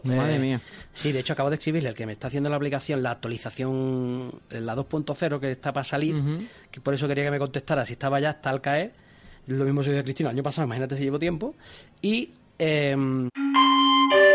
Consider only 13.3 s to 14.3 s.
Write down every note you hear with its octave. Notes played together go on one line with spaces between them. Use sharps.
C#4
C6
G4 D5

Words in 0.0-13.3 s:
eh, Madre mía. Sí, de hecho acabo de escribirle el que me está haciendo la aplicación, la actualización, la 2.0 que está para salir, que por eso quería que me contestara si estaba ya hasta al caer. Lo mismo se dio a Cristina el año pasado, imagínate si llevo tiempo. Y eh,